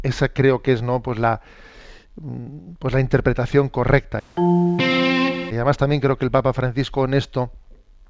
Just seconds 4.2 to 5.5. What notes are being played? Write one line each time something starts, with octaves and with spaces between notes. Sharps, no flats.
F3 F4 A5
C4